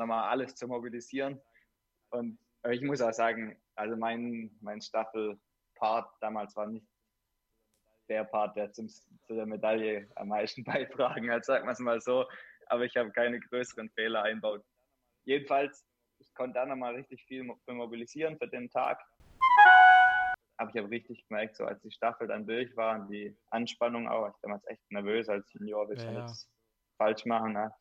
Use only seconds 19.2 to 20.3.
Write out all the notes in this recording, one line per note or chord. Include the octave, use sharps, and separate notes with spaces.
C6
B5
G#5
F#5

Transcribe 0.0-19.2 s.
nochmal alles zu mobilisieren. Und ich muss auch sagen, also mein, mein Staffelpart damals war nicht der Part, der zum, zu der Medaille am meisten beitragen hat, sagen wir es mal so. Aber ich habe keine größeren Fehler einbaut. Jedenfalls, ich konnte da nochmal richtig viel mobilisieren für den Tag.